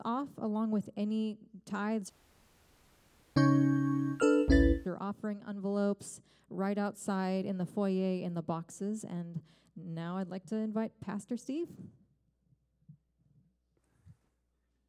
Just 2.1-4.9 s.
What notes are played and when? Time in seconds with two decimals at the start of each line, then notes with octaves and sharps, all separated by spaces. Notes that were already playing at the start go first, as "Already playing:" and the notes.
3.36 C#3 C#4 D#4 C#6 G6
4.20 D4 A4 B4 E6 F6
4.48 A1 D2 C#4 E4 B4 A6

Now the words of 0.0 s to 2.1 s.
off along with any tithes